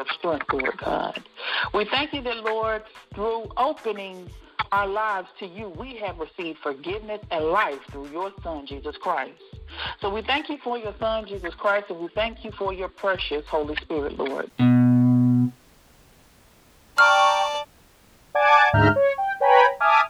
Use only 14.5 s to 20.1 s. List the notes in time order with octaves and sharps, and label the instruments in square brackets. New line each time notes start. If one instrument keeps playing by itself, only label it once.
[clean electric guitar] B2
[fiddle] D5 A5 [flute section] G5 A#5 C#6 [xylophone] F6
[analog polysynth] D5 F#5 G#5 A5 D6 G#6
D2 G#2 E5 A#5 F6 G6
C#5
G5
B4 C#5 G5 G#5 A#5 B5
E5 G#5 A5 D6 D#6 F6